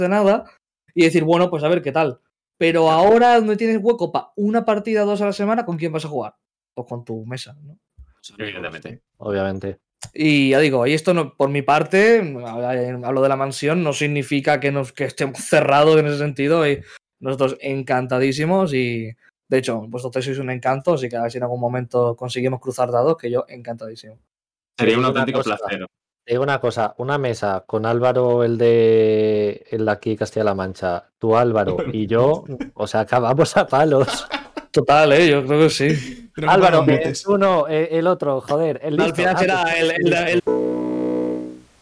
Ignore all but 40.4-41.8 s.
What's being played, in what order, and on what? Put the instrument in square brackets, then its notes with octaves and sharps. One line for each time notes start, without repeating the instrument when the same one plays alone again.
[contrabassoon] B1 [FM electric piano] A4 B4